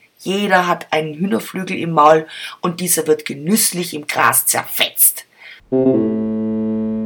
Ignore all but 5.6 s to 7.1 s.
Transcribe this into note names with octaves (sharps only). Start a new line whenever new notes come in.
C3
C3
A2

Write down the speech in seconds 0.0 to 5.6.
Jeder hat einen Hühnerflügel im Maul und dieser wird genüsslich im Gras zerfetzt.